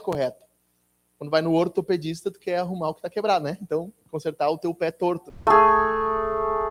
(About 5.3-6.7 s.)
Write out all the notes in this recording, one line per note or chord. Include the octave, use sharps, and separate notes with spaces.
A3 G#4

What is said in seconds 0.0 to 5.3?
correta. Quando vai no ortopedista, tu quer arrumar o que está quebrado, né? Então, consertar o teu pé torto,